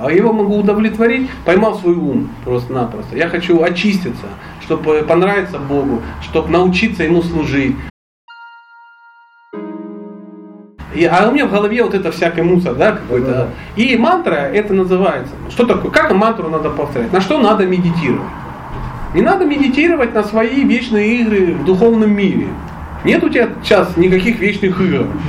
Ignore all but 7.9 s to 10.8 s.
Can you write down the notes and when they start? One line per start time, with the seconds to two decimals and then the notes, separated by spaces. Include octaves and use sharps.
8.28 A#5 F6
9.53 F#3 G#3 D#4 E4 G#4